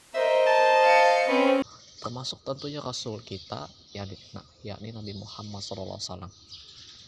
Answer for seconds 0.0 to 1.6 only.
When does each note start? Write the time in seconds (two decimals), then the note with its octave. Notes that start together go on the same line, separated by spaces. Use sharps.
0.14 A#4 C5 D#5 E5
0.47 A5
0.82 F5 C#7
1.28 C4 C#4 B4